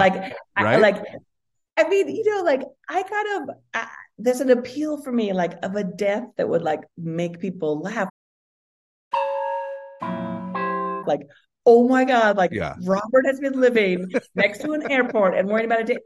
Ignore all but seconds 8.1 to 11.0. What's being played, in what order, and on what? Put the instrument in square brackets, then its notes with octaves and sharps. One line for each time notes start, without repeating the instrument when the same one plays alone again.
[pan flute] C#5 [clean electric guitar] A5 A#5
[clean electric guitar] F2 A#2 E4 [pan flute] F#3
[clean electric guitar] E4 G4 C5